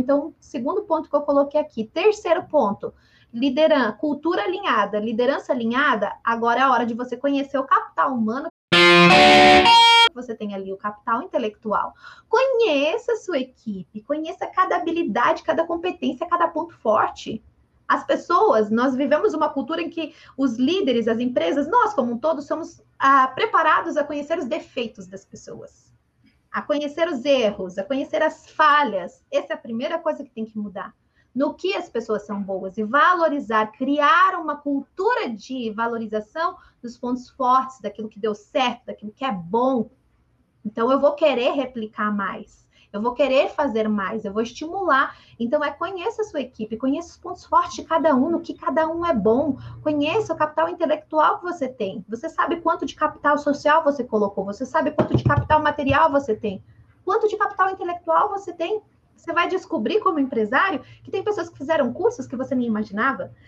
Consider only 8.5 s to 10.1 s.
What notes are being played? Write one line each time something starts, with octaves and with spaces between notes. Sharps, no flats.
F3
D4 F#4
A#4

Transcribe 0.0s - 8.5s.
Então, segundo ponto que eu coloquei aqui. Terceiro ponto, liderança, cultura alinhada, liderança alinhada, agora é a hora de você conhecer o capital humano